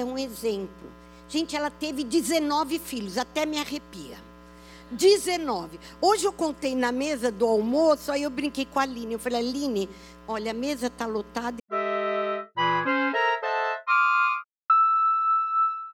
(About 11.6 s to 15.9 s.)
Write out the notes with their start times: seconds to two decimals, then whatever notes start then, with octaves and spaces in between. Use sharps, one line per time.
11.71 G#3 G4 A4 D#5 E5
12.57 A#2 E3 G#4 B5
12.85 C#4 C5
13.13 A4 A#4 C5 E5 G#5 A#5
13.43 A4 C5 D#5 E5 F#5 A5
13.88 C6 D6 D#6 F6
14.70 E6